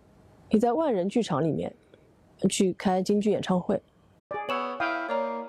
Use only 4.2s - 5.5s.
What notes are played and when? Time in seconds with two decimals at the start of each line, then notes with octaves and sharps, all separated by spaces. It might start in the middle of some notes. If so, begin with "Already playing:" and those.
4.31 G#4 D5
4.49 B3 C#5 E6 E7 F#7
4.80 E4 F5 G5 D#6
5.09 A#3 C#5 D5 A#5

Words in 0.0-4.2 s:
你在万人剧场里面去开京剧演唱会，